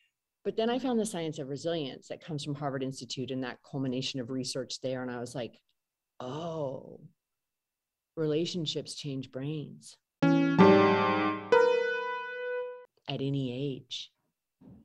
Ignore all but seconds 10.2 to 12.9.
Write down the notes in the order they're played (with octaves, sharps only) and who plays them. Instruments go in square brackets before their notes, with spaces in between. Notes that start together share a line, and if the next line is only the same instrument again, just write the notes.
[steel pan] E3 [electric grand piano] C#4
[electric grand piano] G#2 G4 A5 [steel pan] F#3 G3
[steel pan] A#4 [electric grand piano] B4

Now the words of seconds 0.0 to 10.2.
But then I found the science of resilience that comes from Harvard Institute and that culmination of research there. And I was like, oh, relationships change brains